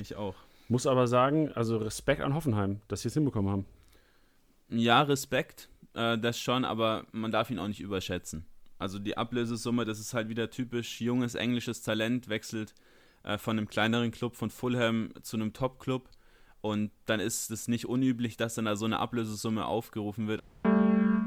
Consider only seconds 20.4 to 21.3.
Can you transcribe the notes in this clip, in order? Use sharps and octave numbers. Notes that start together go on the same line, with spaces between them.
G3 A3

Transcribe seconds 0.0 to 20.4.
Ich auch. Muss aber sagen, also Respekt an Hoffenheim, dass sie es hinbekommen haben. Ja, Respekt äh, das schon, aber man darf ihn auch nicht überschätzen. Also die Ablösesumme, das ist halt wieder typisch junges englisches Talent, wechselt äh, von einem kleineren Club von Fulham zu einem Top-Club. Und dann ist es nicht unüblich, dass dann da so eine Ablösesumme aufgerufen wird.